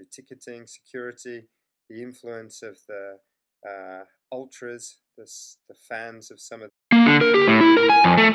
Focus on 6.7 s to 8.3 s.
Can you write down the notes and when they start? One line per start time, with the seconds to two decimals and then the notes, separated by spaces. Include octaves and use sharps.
6.92 A#3
7.06 D3
7.21 A#4
7.34 G4
7.48 A2
7.61 E4
7.77 A#4
7.89 G#5
8.04 F2
8.18 A3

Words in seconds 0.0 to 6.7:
ticketing, security, the influence of the uh, ultras, the, the fans of some of